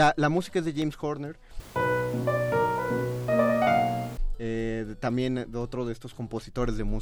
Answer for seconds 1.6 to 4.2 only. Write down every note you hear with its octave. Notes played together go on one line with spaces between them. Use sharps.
B1 B4
B2
D5
B1 A#4
B4
B2
A#3 D#5
D5
D#5
F#5
B1 F5